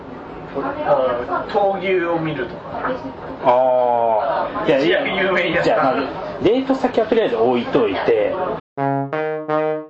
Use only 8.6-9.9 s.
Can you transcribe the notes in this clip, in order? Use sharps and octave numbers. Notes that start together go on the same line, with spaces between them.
C#3
D#3
D#3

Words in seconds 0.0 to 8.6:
闘牛を見るとかああいやいや有名じゃあまずデート先はとりあえず置いといて